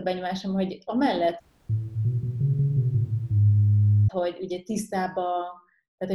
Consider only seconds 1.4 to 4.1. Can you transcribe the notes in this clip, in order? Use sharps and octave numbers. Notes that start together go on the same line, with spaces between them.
A2
B2
B2
C#3
C#3
B2
A2
G#2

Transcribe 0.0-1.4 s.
benyomásom, hogy amellett,